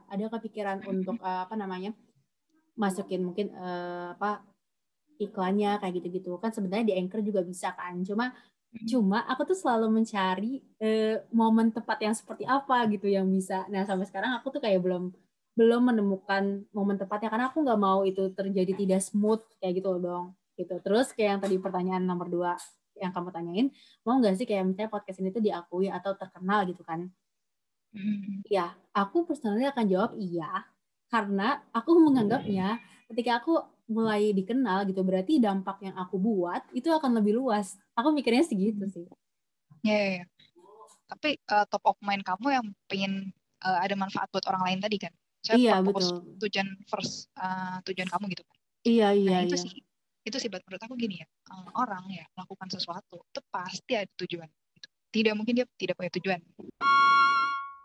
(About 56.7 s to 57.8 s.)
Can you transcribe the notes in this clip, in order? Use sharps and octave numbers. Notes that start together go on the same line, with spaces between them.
C#6 F6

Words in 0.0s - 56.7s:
Ada kepikiran untuk uh, apa namanya masukin mungkin uh, apa iklannya kayak gitu-gitu. Kan sebenarnya di anchor juga bisa kan. Cuma cuma aku tuh selalu mencari uh, momen tepat yang seperti apa gitu yang bisa. Nah sampai sekarang aku tuh kayak belum belum menemukan momen tepatnya karena aku nggak mau itu terjadi tidak smooth kayak gitu loh dong. Gitu. Terus kayak yang tadi pertanyaan nomor dua yang kamu tanyain mau nggak sih kayak misalnya podcast ini tuh diakui atau terkenal gitu kan? Mm. ya aku personally akan jawab iya karena aku menganggapnya ketika aku mulai dikenal gitu berarti dampak yang aku buat itu akan lebih luas. Aku mikirnya segitu sih. Ya yeah, yeah. tapi uh, top of mind kamu yang pengen uh, ada manfaat buat orang lain tadi kan saya iya, betul. tujuan first uh, tujuan kamu gitu kan iya iya nah, itu iya. sih itu sih menurut aku gini ya um, orang ya melakukan sesuatu itu pasti ada tujuan gitu. tidak mungkin dia tidak punya tujuan